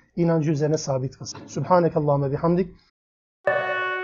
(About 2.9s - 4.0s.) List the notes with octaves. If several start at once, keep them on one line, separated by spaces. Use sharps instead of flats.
F#4 D5